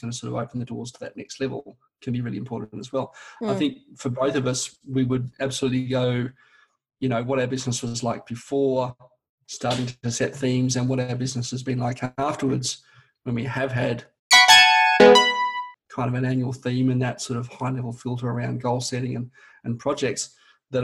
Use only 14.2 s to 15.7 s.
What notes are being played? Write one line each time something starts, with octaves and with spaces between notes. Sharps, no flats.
F#5 B5 C#6 B6 C#7 D7
F#5 A5 G#6 C#7 D#7 E7
G#3 B3
B5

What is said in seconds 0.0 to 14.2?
going to sort of open the doors to that next level can be really important as well. I Mm. think for both of us, we would absolutely go, you know, what our business was like before starting to set themes and what our business has been like afterwards when we have had